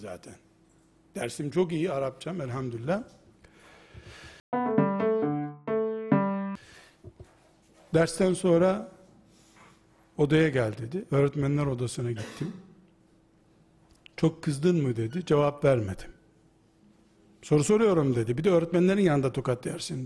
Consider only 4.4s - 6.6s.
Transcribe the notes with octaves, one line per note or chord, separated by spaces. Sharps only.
B3
A3
G3
A3
D3
A3
G3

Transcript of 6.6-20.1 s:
Dersten sonra odaya gel dedi. Öğretmenler odasına gittim. Çok kızdın mı dedi. Cevap vermedim. Soru soruyorum dedi. Bir de öğretmenlerin yanında tokat yersin